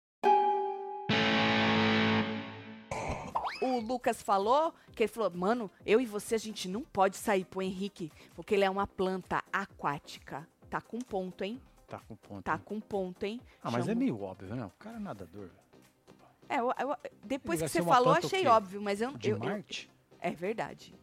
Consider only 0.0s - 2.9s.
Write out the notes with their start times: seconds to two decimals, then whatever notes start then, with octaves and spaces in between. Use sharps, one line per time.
0.23 G4 G#5
1.11 A3 C#4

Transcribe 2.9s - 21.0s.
o Lucas falou que ele falou, mano, eu e você a gente não pode sair pro Henrique, porque ele é uma planta aquática. Tá com ponto, hein? Tá com ponto. Tá né? com ponto, hein? Ah, mas é Chamou- meio óbvio, né? O cara é nadador. É, eu- eu- depois que você falou, achei óbvio, mas eu, De eu, eu- Marte? É verdade.